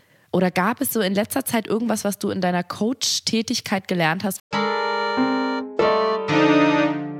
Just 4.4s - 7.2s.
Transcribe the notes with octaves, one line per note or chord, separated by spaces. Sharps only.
G#3 A4 A#4 D5 B5
C4
G3 A3 F4 A4 D5 D#5
D3 F3 D4 D#4 D#6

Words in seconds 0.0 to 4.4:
oder gab es so in letzter Zeit irgendwas, was du in deiner Coach-Tätigkeit gelernt hast,